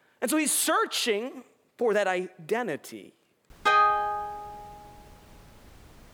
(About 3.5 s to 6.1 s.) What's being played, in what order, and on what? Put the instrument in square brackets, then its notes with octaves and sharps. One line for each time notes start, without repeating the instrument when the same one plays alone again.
[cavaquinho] G#4 D#5 G5 G#5